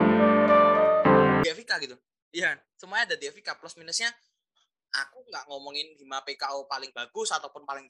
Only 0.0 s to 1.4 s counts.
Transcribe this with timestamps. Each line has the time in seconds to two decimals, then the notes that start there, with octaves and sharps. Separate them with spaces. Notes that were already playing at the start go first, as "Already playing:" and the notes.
Already playing: G2 F3 A3 D4
0.19 D5
0.48 D5
0.75 D#5
1.04 F2 D3 G3 C5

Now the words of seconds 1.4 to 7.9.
FIK gitu. Iya, semuanya ada di FIK plus minusnya aku nggak ngomongin hima PKO paling bagus ataupun paling